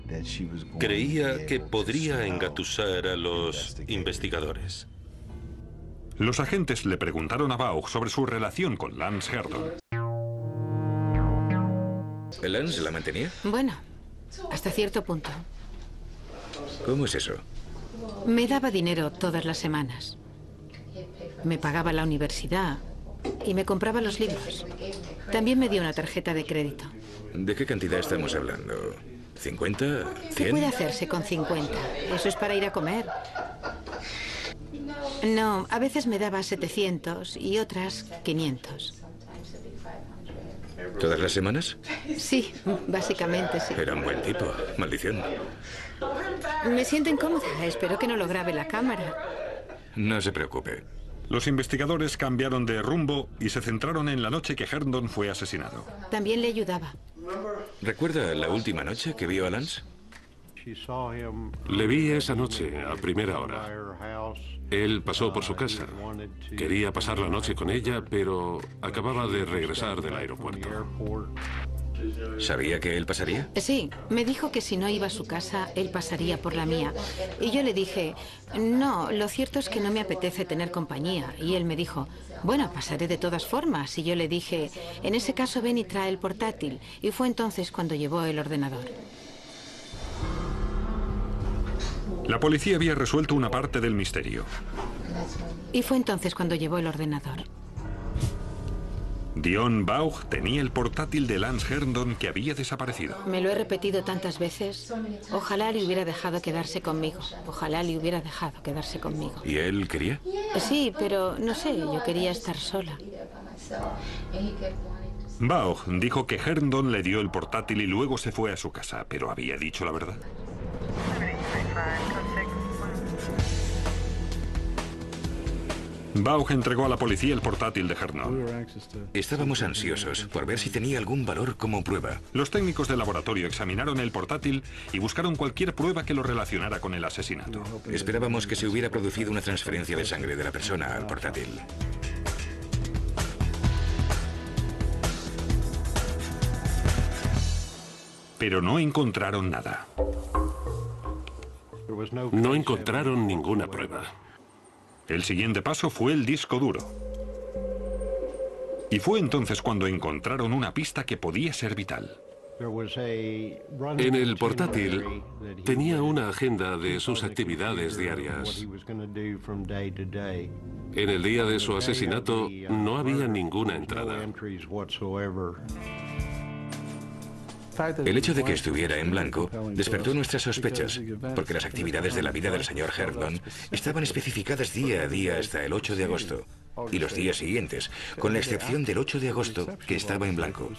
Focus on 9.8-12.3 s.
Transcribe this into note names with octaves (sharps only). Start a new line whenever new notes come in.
A#2
A2 D#3
G1
F#3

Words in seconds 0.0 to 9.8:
creía que podría engatusar a los investigadores. Los agentes le preguntaron a Baugh sobre su relación con Lance Herdon.